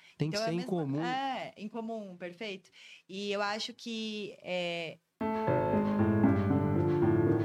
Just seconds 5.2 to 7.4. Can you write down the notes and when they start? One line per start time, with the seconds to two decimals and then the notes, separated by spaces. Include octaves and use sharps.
5.21 A3
5.47 G#1
5.73 G#3
5.99 A2
6.24 G2
6.50 D3
6.76 F3
7.02 A2
7.27 D#3